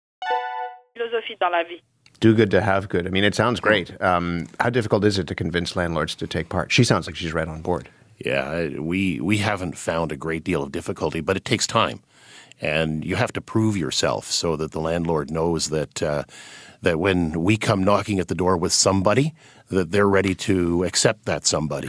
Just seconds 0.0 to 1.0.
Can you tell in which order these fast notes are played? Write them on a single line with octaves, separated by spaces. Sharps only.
F#5 A5 B4